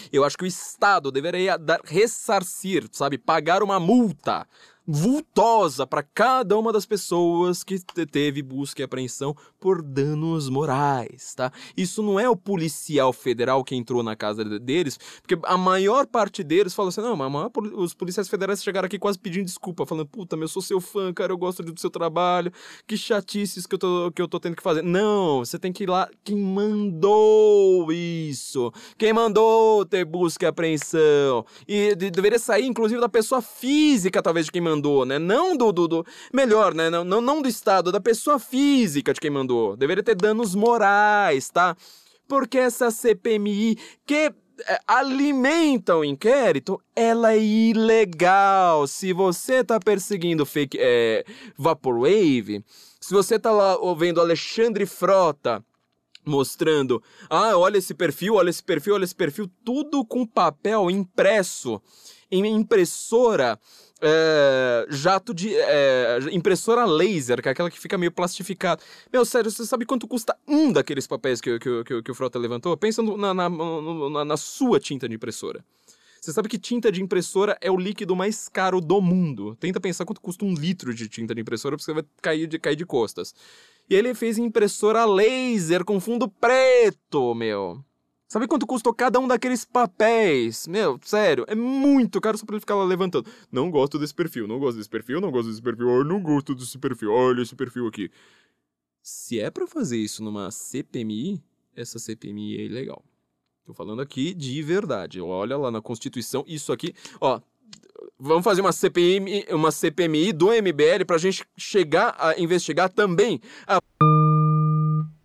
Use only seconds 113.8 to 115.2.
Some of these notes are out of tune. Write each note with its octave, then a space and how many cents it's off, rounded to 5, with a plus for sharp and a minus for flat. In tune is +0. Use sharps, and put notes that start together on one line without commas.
D#3 -10 D6 +45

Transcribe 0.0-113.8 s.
Eu acho que o Estado deveria dar, ressarcir, sabe, pagar uma multa vultosa para cada uma das pessoas que teve busca e apreensão por danos morais, tá? Isso não é o policial federal que entrou na casa deles, porque a maior parte deles falou assim: não, mas maior, os policiais federais chegaram aqui quase pedindo desculpa, falando: puta, eu sou seu fã, cara, eu gosto do seu trabalho, que chatices que eu tô, que eu tô tendo que fazer. Não, você tem que ir lá. Quem mandou isso? Quem mandou ter busca e apreensão? E deveria sair, inclusive, da pessoa física, talvez, de quem mandou, né? Não do. do, do melhor, né? Não, não, não do Estado, da pessoa física de quem mandou. Deveria ter danos morais, tá? Porque essa CPMI que é, alimenta o inquérito, ela é ilegal. Se você tá perseguindo fake é, Vaporwave, se você tá lá ouvindo Alexandre Frota mostrando, ah, olha esse perfil, olha esse perfil, olha esse perfil, tudo com papel impresso em impressora é, jato de. É, impressora laser, que é aquela que fica meio plastificada. Meu, sério, você sabe quanto custa um daqueles papéis que, que, que, que o Frota levantou? Pensa na, na, na, na sua tinta de impressora. Você sabe que tinta de impressora é o líquido mais caro do mundo. Tenta pensar quanto custa um litro de tinta de impressora, porque você vai cair de, cair de costas. E ele fez impressora laser com fundo preto, meu. Sabe quanto custou cada um daqueles papéis? Meu, sério, é muito caro só pra ele ficar lá levantando. Não gosto desse perfil, não gosto desse perfil, não gosto desse perfil, eu não gosto desse perfil, olha esse perfil aqui. Se é para fazer isso numa CPMI, essa CPMI é ilegal. Tô falando aqui de verdade. Olha lá na Constituição, isso aqui, ó, vamos fazer uma CPMI, uma CPMI do MBL pra gente chegar a investigar também a